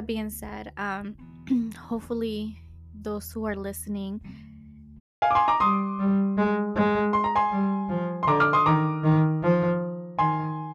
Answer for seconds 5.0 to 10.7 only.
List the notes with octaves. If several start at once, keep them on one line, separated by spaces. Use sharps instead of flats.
F5 G#5
D6
G#5 C6
A#5 D6
G3 C6 D#6
G3
G#3
G#3
C6
A#5
G#5 C6
G3
F3
C6
D3 A#5 D6
D6 F6
C6 D#6
D#3 A#5 D6
D#3
F3
D#3 G#5 C6